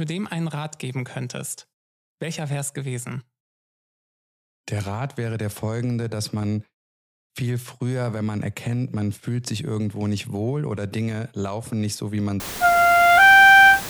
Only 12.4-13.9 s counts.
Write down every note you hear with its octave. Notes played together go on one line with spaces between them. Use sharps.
F5
G5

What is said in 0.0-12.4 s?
du dem einen Rat geben könntest, welcher wäre es gewesen? Der Rat wäre der folgende, dass man viel früher, wenn man erkennt, man fühlt sich irgendwo nicht wohl oder Dinge laufen nicht so, wie man